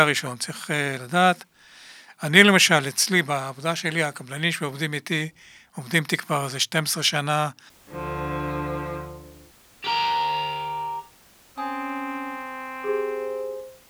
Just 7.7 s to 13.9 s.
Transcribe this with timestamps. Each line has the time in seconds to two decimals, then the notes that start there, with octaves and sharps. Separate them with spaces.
7.91 D2 D3 F3
9.84 G4 A#4
11.57 C4 C#4 G#5 D#6
12.84 G4 G#4 C5